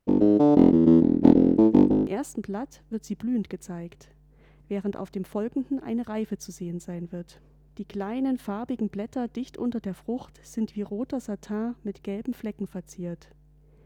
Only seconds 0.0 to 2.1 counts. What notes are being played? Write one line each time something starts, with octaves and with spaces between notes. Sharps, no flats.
G1
G#2
D3
F1
E2
E2
E1
E1
F1
A2
G1
G#1